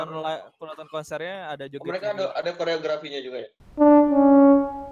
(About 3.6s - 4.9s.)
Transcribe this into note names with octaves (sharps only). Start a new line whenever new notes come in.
D4
C#4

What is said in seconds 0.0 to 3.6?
nonton, nonton konsernya ada Oh, juga. mereka ada ada koreografinya juga ya?